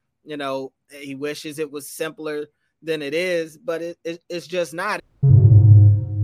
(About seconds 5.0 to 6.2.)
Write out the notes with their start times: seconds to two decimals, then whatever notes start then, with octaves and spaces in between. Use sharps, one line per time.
5.23 C#3
5.30 G#2
5.37 B2
5.44 A2
5.51 G#2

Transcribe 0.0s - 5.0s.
you know, he wishes it was simpler than it is, but it, it, it's just not.